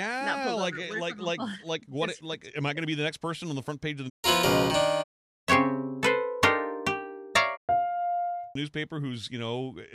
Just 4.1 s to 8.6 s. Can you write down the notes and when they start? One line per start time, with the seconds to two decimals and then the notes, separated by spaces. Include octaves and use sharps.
4.24 F3 B3 E4 F4 A#4
4.43 C#2 B2 F3 A#4
4.70 D#3 D4
5.48 C#3 C4 G4 C#5 E5
6.03 A4 B4 C5
6.43 D4 D#4 F4 G4 A4 A#4
6.86 G4
7.35 C#5 D5 E5 F5 A#5
7.69 F5